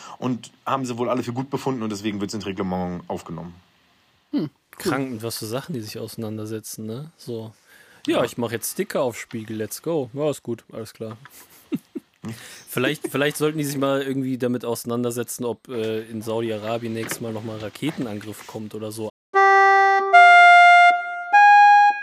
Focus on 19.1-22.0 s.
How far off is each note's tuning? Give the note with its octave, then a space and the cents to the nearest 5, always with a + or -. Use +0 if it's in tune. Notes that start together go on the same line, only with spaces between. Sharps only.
G4 -5
F5 +10
G#5 -20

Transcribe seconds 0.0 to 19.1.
und haben sie wohl alle für gut befunden und deswegen wird es ins Reglement aufgenommen. Hm, Kranken, was für Sachen, die sich auseinandersetzen, ne? So. Ja, ich mache jetzt Sticker auf Spiegel, let's go. Ja, ist gut, alles klar. vielleicht, vielleicht sollten die sich mal irgendwie damit auseinandersetzen, ob äh, in Saudi-Arabien nächstes Mal nochmal Raketenangriff kommt oder so.